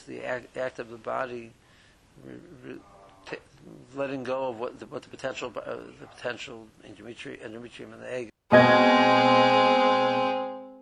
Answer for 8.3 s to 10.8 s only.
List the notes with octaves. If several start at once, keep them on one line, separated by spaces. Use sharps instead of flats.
B2 G#3 C4 D#5 G#6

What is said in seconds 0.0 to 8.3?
the act, act of the body re- re- letting go of what the, what the potential uh, the potential endometrium, in the egg